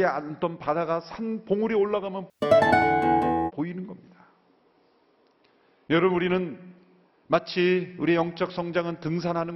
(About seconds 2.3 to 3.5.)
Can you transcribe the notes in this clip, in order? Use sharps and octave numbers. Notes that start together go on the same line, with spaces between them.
D3 D5
E5
E2 A5
F#5
D3
E2
E2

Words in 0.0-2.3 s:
않던 바다가 산 봉우리 올라가면